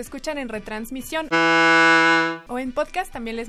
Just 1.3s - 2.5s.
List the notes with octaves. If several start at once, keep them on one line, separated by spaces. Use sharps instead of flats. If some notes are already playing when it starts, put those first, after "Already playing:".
E3